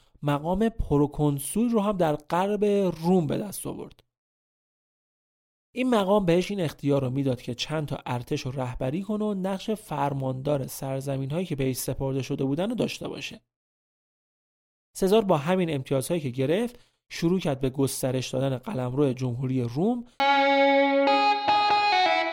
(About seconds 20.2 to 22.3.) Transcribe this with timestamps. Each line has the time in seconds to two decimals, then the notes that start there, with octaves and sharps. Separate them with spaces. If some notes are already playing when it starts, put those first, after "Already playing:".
Already playing: C#4
21.07 G#4
21.49 G#4
21.71 G#4
21.92 F#4
22.06 E4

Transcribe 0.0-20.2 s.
مقام پروکنسول رو هم در غرب روم به دست آورد. این مقام بهش این اختیار رو می‌داد که چند تا ارتش رو رهبری کنه و نقش فرماندار سرزمین هایی که بهش سپرده شده بودن رو داشته باشه. سزار با همین امتیازهایی که گرفت شروع کرد به گسترش دادن قلمرو جمهوری روم